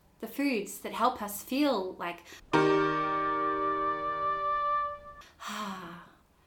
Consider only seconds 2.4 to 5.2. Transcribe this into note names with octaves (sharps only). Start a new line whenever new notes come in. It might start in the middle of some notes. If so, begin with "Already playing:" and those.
D#3 G4 A#4 D5